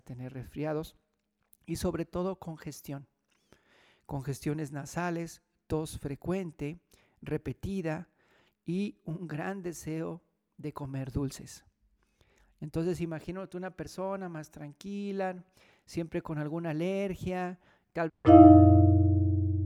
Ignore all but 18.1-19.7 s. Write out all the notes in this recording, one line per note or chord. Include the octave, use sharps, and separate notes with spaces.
F#2 A#2 D#4 E4 D#5 F5